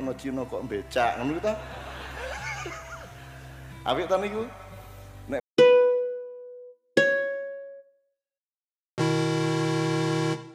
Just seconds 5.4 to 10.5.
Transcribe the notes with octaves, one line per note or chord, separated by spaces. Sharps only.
B4
C#5
B2 D#3 E4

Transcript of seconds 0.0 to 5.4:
ana Cina kok becak ngono ta? Apik ta niku? Nek